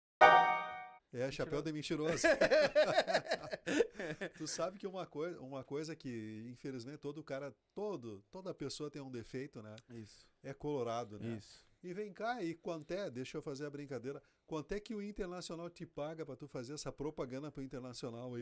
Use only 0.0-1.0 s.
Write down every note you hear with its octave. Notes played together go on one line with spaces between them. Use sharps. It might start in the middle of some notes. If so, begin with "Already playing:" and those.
D#5 F#5 G5 A#5 D6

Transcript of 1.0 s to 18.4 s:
É, chapéu de mentiroso. tu sabe que uma coisa, uma coisa que, infelizmente, todo cara, todo, toda pessoa tem um defeito, né? Isso. É colorado, né? Isso. E vem cá, e quanto é, deixa eu fazer a brincadeira, quanto é que o Internacional te paga para tu fazer essa propaganda pro Internacional aí?